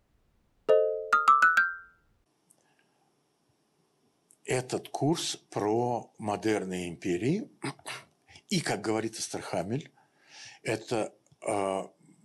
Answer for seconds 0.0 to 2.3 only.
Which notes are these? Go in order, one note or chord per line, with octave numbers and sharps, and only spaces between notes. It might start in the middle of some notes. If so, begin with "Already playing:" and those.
A4 C5 D#5
D#6 F6
D6 E6
E6 F#6
F6 G6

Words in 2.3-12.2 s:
этот курс про модерные империи. И, как говорит Астрахамель, это э,